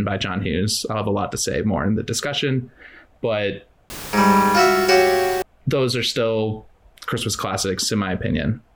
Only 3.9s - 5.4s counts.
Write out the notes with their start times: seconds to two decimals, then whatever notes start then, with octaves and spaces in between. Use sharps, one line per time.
4.13 G#2 G3
4.55 F4 F#4 E5
4.88 F#4 G4 C#5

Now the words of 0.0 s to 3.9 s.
by John Hughes. I'll have a lot to say more in the discussion, but